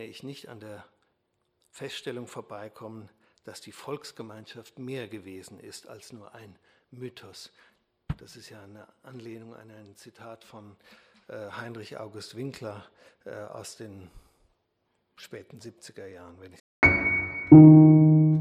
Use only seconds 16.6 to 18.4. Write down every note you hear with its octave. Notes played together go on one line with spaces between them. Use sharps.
C#7
D#3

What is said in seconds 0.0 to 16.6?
ich, nicht an der Feststellung vorbeikommen, dass die Volksgemeinschaft mehr gewesen ist als nur ein Mythos. Das ist ja eine Anlehnung an ein Zitat von äh, Heinrich August Winkler äh, aus den späten 70er Jahren, wenn ich